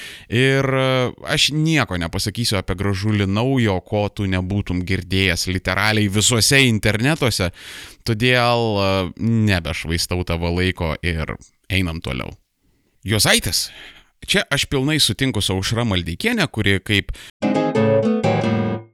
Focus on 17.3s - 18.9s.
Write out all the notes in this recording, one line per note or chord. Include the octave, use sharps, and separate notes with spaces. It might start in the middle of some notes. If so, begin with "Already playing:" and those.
D3 F#3 G#3 C4 D4 D#4
D#3 E3 C4 D#4 G#4
D2 A2 C#3 G#4 A4
A3 B3
D2 A2 D#3 E3 F#3 G4
F2 A2 D3 G3 A#3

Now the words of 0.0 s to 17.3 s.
Ir e, aš nieko nepasakysiu apie gražulį naujo, ko tu nebūtum girdėjęs literaliai visuose internetuose, todėl e, nebešvaistau tavo laiko ir einam toliau. Jozaitis Čia aš pilnai sutinku su Aušra Maldeikienė, kuri, kaip